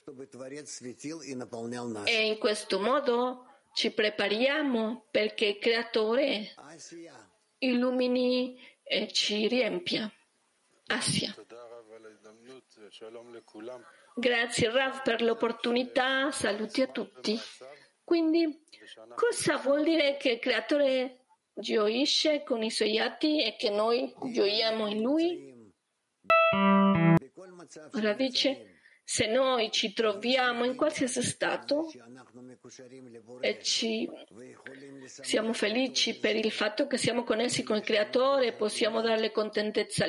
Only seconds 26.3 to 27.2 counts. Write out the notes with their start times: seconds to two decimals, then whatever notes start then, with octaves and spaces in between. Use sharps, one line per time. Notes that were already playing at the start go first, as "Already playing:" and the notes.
Already playing: E5
26.53 G3
26.95 E3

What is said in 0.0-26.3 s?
E in questo modo ci prepariamo perché il creatore illumini e ci riempia. Asia. Grazie Rav per l'opportunità, saluti a tutti. Quindi, cosa vuol dire che il creatore gioisce con i suoi atti e che noi gioiamo in lui?